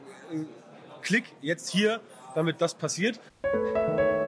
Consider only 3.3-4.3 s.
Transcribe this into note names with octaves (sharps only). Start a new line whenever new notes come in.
C#5
A3 B4
E5
D#3
C#5